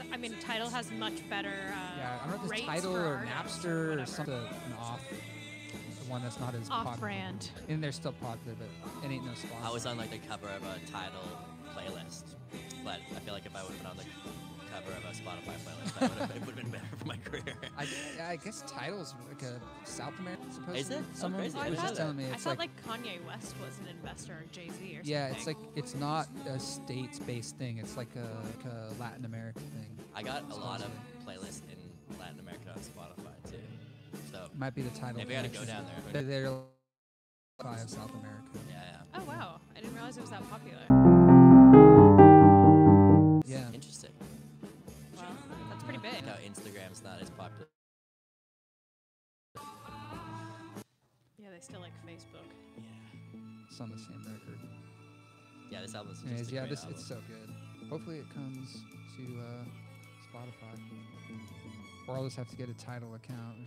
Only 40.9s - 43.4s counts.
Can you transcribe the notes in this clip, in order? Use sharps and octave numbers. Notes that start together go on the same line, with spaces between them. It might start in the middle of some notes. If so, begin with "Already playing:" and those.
Already playing: C2
F3
C3
C2
D#3 G#4
G2
D#3 G4
G2
D#3
G2
D#3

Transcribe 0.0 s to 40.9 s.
I mean, Tidal has much better. Uh, yeah, I don't know if it's Tidal or Napster or whatever. something off, the one that's not as popular. Off-brand. And they're still popular, but it ain't no Spotify. I was on like the cover of a Tidal playlist, but I feel like if I would have been on the cover of a Spotify playlist, that would have, it would have been better for my career. I, I guess Tidal's like a South American. Supposed Is to it? be. Oh, Someone crazy. Oh, I was thought, just telling me I it's thought like, like, Kanye West was an investor or Jay Z or something. yeah, it's like it's not a states-based thing. It's like a, like a Latin American thing. I got a lot of playlists in Latin America on Spotify too. So It might be the Tidal. Maybe I gotta go down there. They're, they're by of South America. yeah, yeah. Oh wow, I didn't realize it was that popular.